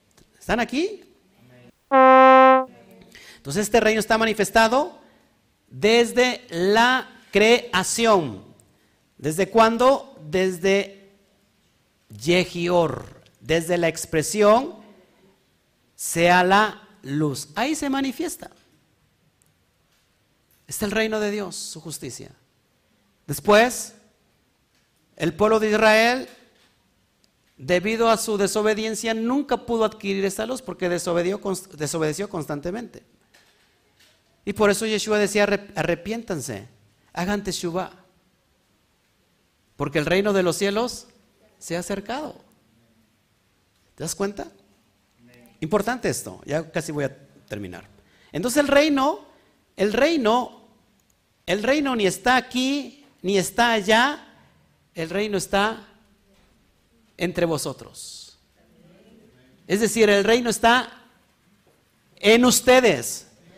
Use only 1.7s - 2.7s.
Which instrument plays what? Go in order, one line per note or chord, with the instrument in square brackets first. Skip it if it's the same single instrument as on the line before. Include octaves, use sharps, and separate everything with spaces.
[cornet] C4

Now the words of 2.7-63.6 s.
Entonces este reino está manifestado desde la creación. ¿Desde cuándo? Desde Yehior, desde la expresión sea la luz. Ahí se manifiesta. Está el reino de Dios, su justicia. Después el pueblo de Israel, debido a su desobediencia, nunca pudo adquirir esa luz porque desobedeció, constantemente. Y por eso Yeshua decía, arrepiéntanse, hagan teshuva, porque el reino de los cielos se ha acercado. ¿Te das cuenta? Importante esto, ya casi voy a terminar. Entonces el reino, el reino, el reino ni está aquí, ni está allá, el reino está entre vosotros. Es decir, el reino está en ustedes.